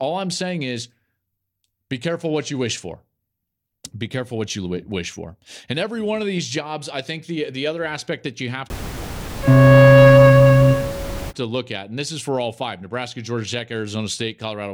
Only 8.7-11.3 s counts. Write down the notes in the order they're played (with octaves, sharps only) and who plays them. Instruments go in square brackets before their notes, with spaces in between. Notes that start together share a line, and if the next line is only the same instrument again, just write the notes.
[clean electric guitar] C3 [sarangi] C#5